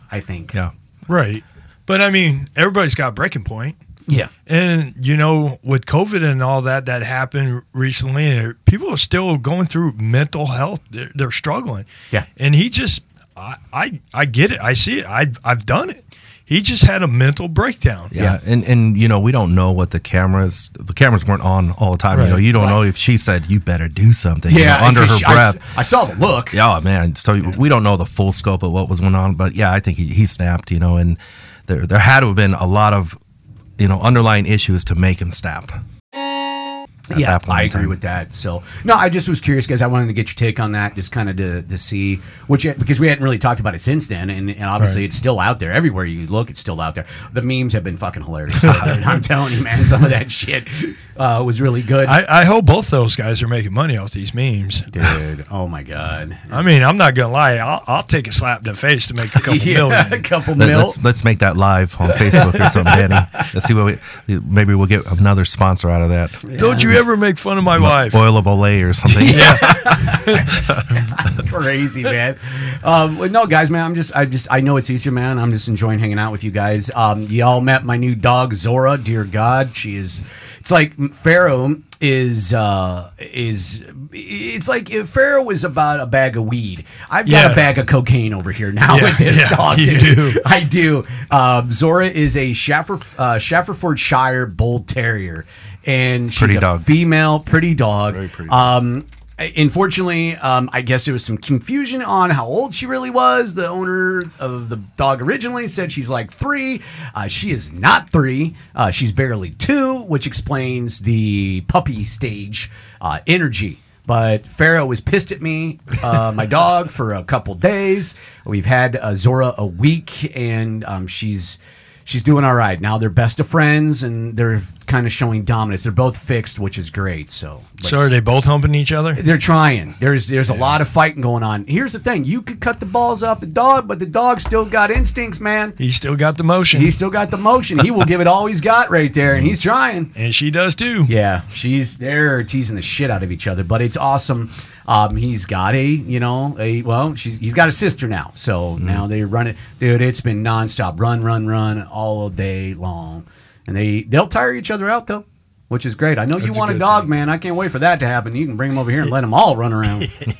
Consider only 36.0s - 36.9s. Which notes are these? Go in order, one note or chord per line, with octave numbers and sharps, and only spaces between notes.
C#4 A#5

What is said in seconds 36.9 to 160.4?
At yeah, that point I in agree time. with that. So no, I just was curious, guys. I wanted to get your take on that, just kind of to, to see which because we hadn't really talked about it since then, and, and obviously Right. it's still out there everywhere you look. It's still out there. The memes have been fucking hilarious. I'm telling you, man, some of that shit uh, was really good. I, I hope both those guys are making money off these memes. Dude, oh my god, I mean, I'm not gonna lie. I'll, I'll take a slap in the face to make a couple yeah, a million. couple Let, mil. us let's make that live on Facebook or something, Danny. Let's see what we maybe we'll get another sponsor out of that. Don't you ever make fun of my wife? Oil of Olay or something. yeah. crazy man um well, no guys man i'm just i just i know it's easier, man i'm just enjoying hanging out with you guys um y'all met my new dog zora dear god she is it's like pharaoh is uh is it's like if pharaoh was about a bag of weed i've got Yeah. a bag of cocaine over here now Yeah, with this yeah, dog you dude do. i do um zora is a Shaffer, uh, Shafferfordshire bull terrier and she's Pretty a dog. female pretty dog Very pretty. um, unfortunately, um, I guess there was some confusion on how old she really was. The owner of the dog originally said she's like three. Uh, she is not three. Uh, she's barely two, which explains the puppy stage uh, energy. But Pharaoh was pissed at me, uh, my dog, for a couple days. We've had uh, Zora a week, and um, she's she's doing all right now. They're best of friends, and they're kind of showing dominance. They're both fixed, which is great. So, So are they both humping each other? they're trying. There's there's a lot of fighting going on. Here's the thing: you could cut the balls off the dog, but the dog still got instincts, man. He still got the motion, He still got the motion. He will give it all he's got right there, and he's trying. and she does too. Yeah, she's they're teasing the shit out of each other, but it's awesome. Um, he's got a you know a well, she's he's got a sister now, so now they run it, dude. It's been nonstop, run, run, run all day long, and they they'll tire each other out though. Which is great. I know you That's a want a good dog, thing. man. I can't wait for that to happen. You can bring them over here and let them all run around,